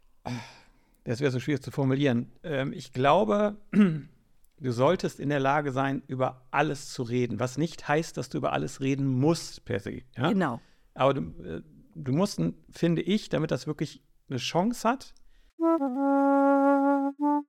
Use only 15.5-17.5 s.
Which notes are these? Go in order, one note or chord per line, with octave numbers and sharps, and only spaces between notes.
E4
C#4
B3
C#4
D4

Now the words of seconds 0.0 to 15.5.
das wäre so schwierig zu formulieren. Ähm, ich glaube, du solltest in der Lage sein, über alles zu reden, was nicht heißt, dass du über alles reden musst per se. Ja? Genau. Aber du, äh, du musst, finde ich, damit das wirklich eine Chance hat